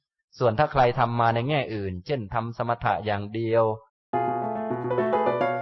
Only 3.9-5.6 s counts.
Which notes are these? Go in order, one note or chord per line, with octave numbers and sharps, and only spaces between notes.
B2 F4 G#4
B2
A3
A3
B2
B2
B4
A3 F#4 A4
A3 G#4 B4
B2 B4 D5
B2 C#5 F5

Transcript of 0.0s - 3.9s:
ส่วนถ้าใครทำมาในแง่อื่น เช่นทำสมถะอย่างเดียว